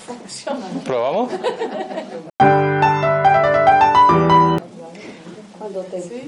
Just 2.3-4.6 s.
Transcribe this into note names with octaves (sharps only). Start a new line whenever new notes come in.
G2 D3 G3 G5
A5
E5
G5
E5
D5
E5
G5
A5
B5
E2 E3 G3 D6
B5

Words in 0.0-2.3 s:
funciona. ¿Probamos?